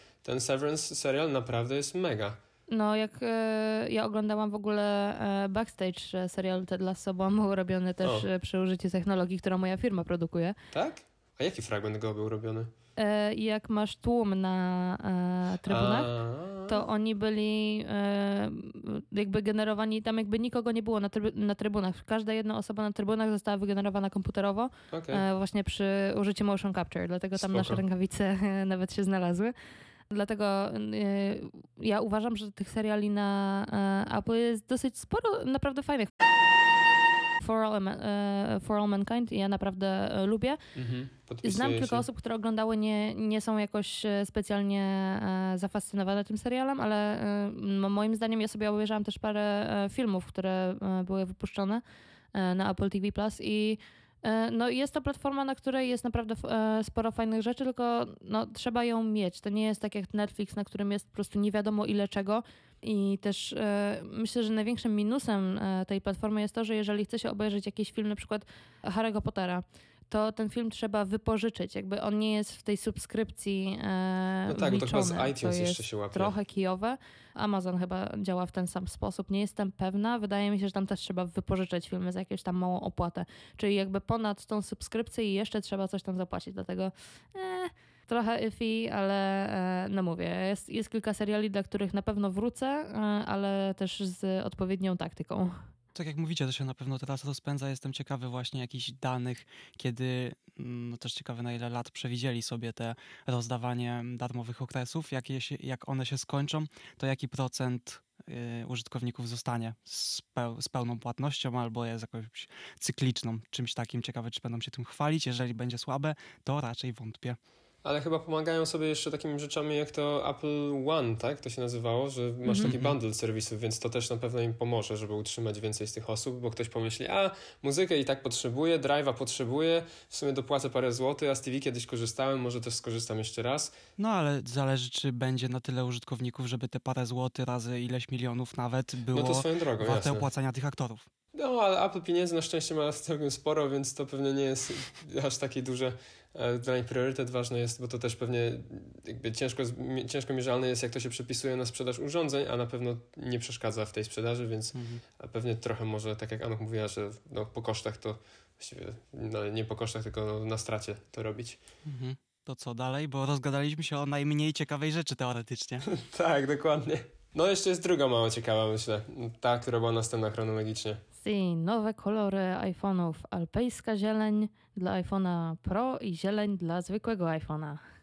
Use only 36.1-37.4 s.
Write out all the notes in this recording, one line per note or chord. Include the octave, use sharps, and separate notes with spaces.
A#5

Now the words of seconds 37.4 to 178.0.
For All, e, For All Mankind ja naprawdę e, lubię. Mhm. Znam kilka osób, które oglądały, nie, nie są jakoś specjalnie zafascynowane tym serialem, ale moim zdaniem ja sobie obejrzałam też parę filmów, które były wypuszczone na Apple TV Plus i no, jest to platforma, na której jest naprawdę e, sporo fajnych rzeczy, tylko no, trzeba ją mieć. To nie jest tak jak Netflix, na którym jest po prostu nie wiadomo ile czego. I też e, myślę, że największym minusem e, tej platformy jest to, że jeżeli chce się obejrzeć jakiś film, na przykład Harry'ego Pottera, to ten film trzeba wypożyczyć. Jakby on nie jest w tej subskrypcji e, No tak, bo to chyba z liczony, iTunes co jeszcze jest się łapie. trochę kijowe. Amazon chyba działa w ten sam sposób. Nie jestem pewna. Wydaje mi się, że tam też trzeba wypożyczać filmy za jakąś tam małą opłatę. Czyli jakby ponad tą subskrypcję i jeszcze trzeba coś tam zapłacić. Dlatego e, trochę iffy, ale e, no mówię, jest, jest kilka seriali, dla których na pewno wrócę, e, ale też z odpowiednią taktyką. Tak jak mówicie, to się na pewno teraz rozpędza. Jestem ciekawy właśnie jakichś danych, kiedy, mm, no też ciekawy na ile lat przewidzieli sobie te rozdawanie darmowych okresów. Jak, je jak one się skończą, to jaki procent y, użytkowników zostanie z, peł, z pełną płatnością albo jest jakąś cykliczną, czymś takim. Ciekawe, czy będą się tym chwalić. Jeżeli będzie słabe, to raczej wątpię. Ale chyba pomagają sobie jeszcze takimi rzeczami jak to Apple One, tak? To się nazywało, że masz Mhm. taki bundle serwisów, więc to też na pewno im pomoże, żeby utrzymać więcej z tych osób, bo ktoś pomyśli, a muzykę i tak potrzebuję, drive'a potrzebuję, w sumie dopłacę parę złotych, a z TV kiedyś korzystałem, może też skorzystam jeszcze raz. No ale zależy, czy będzie na tyle użytkowników, żeby te parę złotych razy ileś milionów nawet było No to swoją drogą, warte jasne. opłacania tych aktorów. No, ale Apple pieniędzy na szczęście ma całkiem sporo, więc to pewnie nie jest aż takie duże. E, Dla nich priorytet ważny jest, bo to też pewnie jakby ciężko, ciężko mierzalne jest, jak to się przepisuje na sprzedaż urządzeń, a na pewno nie przeszkadza w tej sprzedaży, więc Mhm. pewnie trochę może, tak jak Anna mówiła, że no, po kosztach to właściwie, no, nie po kosztach, tylko na stracie to robić. Mhm. To co dalej? Bo rozgadaliśmy się o najmniej ciekawej rzeczy teoretycznie. tak, dokładnie. No jeszcze jest druga mało ciekawa, myślę. Ta, która była następna chronologicznie. Si, nowe kolory iPhone'ów. Alpejska zieleń dla iPhone'a Pro i zieleń dla zwykłego iPhone'a.